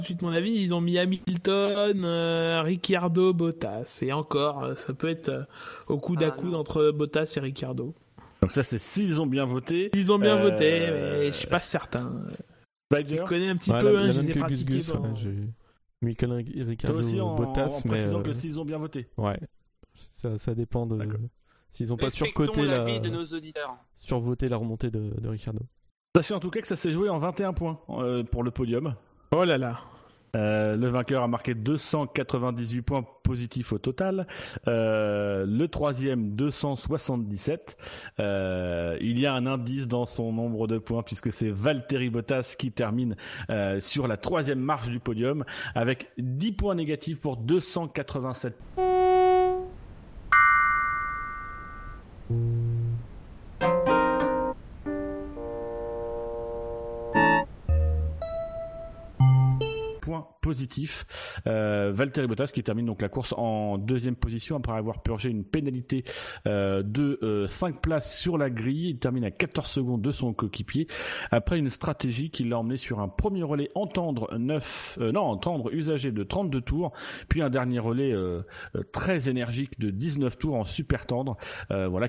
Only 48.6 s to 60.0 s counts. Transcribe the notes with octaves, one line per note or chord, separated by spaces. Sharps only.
F#4
D6 E6 F#6 G6 A#6 C7
A#2
F3 F#3 C5
C4 D#4 A#4
D4
G3 D4
A#2
E3 A3 C#4 D4 A5 A#5
D#2
E5
C3
A4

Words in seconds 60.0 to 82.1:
points positifs. Valtteri Bottas qui termine donc la course en deuxième position après avoir purgé une pénalité de 5 places sur la grille. Il termine à 14 secondes de son coéquipier après une stratégie qui l'a emmené sur un premier relais entendre 9, non entendre usagé de 32 tours, puis un dernier relais très énergique de 19 tours en super tendre, voilà